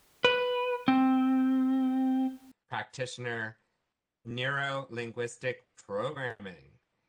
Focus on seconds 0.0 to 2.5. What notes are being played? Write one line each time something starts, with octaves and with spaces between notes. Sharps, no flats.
B4
C4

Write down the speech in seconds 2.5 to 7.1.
practitioner neuro linguistic programming.